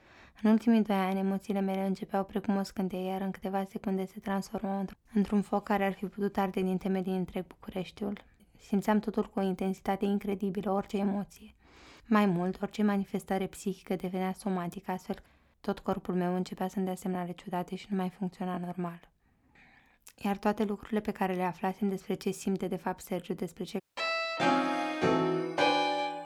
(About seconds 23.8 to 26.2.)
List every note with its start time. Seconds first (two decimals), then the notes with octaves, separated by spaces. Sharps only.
23.97 E5
24.40 F3 C4 C#4 D#4 F5 G#5 G6
25.02 E3 C4 E4 F#4 A4
25.58 D4 B4 C5 D5 G5 G#5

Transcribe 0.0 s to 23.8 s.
În ultimii doi ani, emoțiile mele începeau precum o scânteie, iar în câteva secunde se transformau într-un foc care ar fi putut arde din temelii întreg Bucureștiul. Simțeam totul cu o intensitate incredibilă, orice emoție. Mai mult, orice manifestare psihică devenea somatică, astfel tot corpul meu începea să-mi dea semnale ciudate și nu mai funcționa normal. Iar toate lucrurile pe care le aflasem despre ce simte de fapt Sergiu, despre ce